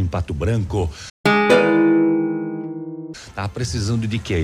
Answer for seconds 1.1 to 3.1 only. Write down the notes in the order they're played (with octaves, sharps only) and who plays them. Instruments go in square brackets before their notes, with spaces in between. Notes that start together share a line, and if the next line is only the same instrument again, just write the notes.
[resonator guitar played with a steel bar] G#3
[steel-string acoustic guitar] D#3 E3 [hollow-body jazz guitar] B4 D5 F5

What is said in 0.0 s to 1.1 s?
em Pato Branco.